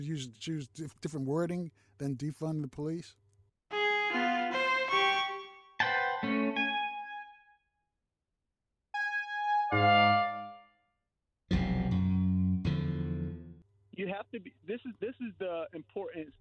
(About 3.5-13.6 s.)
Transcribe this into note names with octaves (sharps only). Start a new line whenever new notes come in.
G#4
B3 F4
C5
G4 C#6
B4 C5 F#5 G5 A5
A3 C#4
G#5
G#5
G#2 D5 F5
E1 B1 C3 F3
F#2
E2 D3 F3